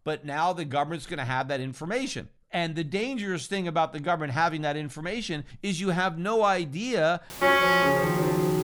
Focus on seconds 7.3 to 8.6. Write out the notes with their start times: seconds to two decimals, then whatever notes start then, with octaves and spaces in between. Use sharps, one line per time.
7.42 F#3 C#4
7.61 F3
7.82 C#3
7.96 F3
8.02 D#3
8.16 F#3
8.22 F3